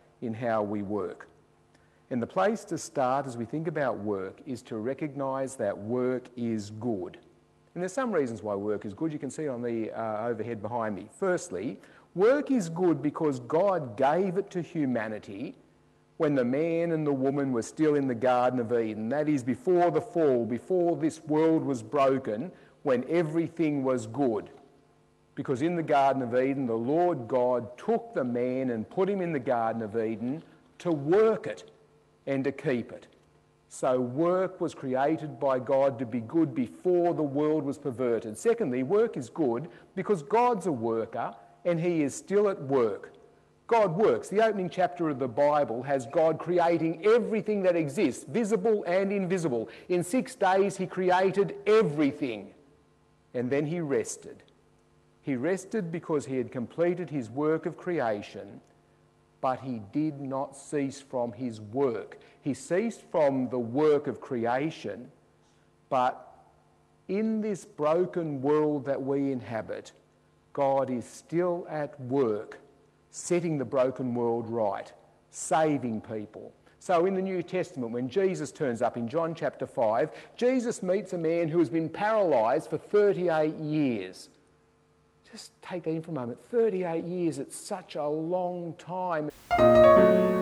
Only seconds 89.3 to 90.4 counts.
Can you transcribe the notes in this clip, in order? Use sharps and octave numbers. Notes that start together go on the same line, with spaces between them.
F5
A#2 D#5
D#5
C#5
F#3 A3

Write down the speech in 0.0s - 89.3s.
in how we work. And the place to start as we think about work is to recognise that work is good. And there's some reasons why work is good. You can see on the uh, overhead behind me. Firstly, work is good because God gave it to humanity when the man and the woman were still in the Garden of Eden. That is, before the fall, before this world was broken, when everything was good. Because in the Garden of Eden, the Lord God took the man and put him in the Garden of Eden to work it and to keep it. So, work was created by God to be good before the world was perverted. Secondly, work is good because God's a worker and He is still at work. God works. The opening chapter of the Bible has God creating everything that exists, visible and invisible. In six days, He created everything and then he rested. He rested because he had completed his work of creation, but he did not cease from his work. He ceased from the work of creation, but in this broken world that we inhabit, God is still at work setting the broken world right, saving people. So, in the New Testament, when Jesus turns up in John chapter 5, Jesus meets a man who has been paralysed for 38 years. Just take that in for a moment. 38 years, it's such a long time.